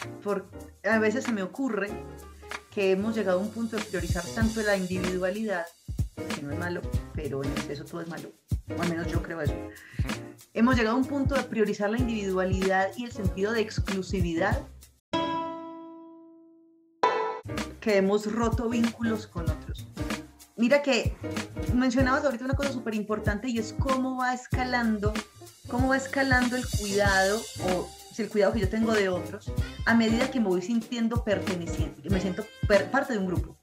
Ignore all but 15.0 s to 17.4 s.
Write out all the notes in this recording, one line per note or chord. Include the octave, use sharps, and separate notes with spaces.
E4
A4 B4